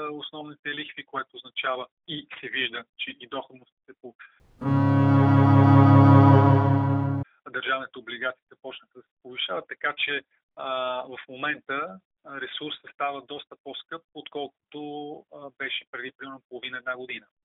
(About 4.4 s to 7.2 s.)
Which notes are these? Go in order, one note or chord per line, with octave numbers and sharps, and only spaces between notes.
G#2 C#3